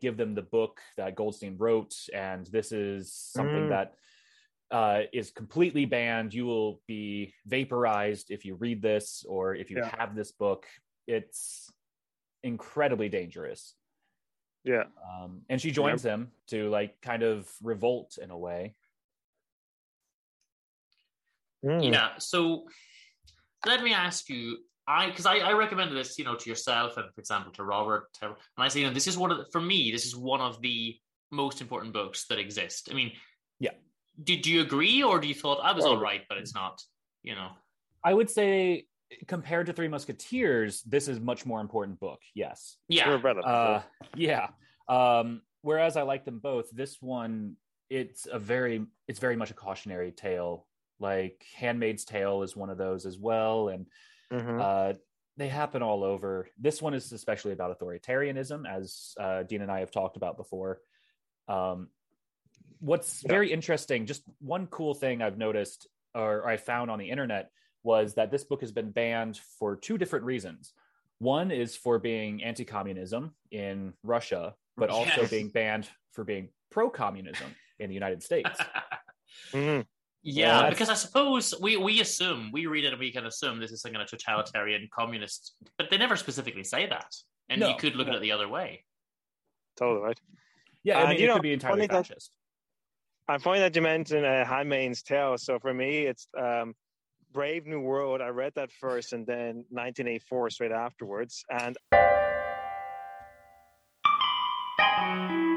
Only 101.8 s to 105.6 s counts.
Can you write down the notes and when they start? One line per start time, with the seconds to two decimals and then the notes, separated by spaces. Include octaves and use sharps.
101.92 C5 D5 F5 G5 A6 B6
104.05 D6
104.21 B5 C6
104.79 D#5 G5 G#5 B5 C6
104.97 F#3 F#4
105.30 E4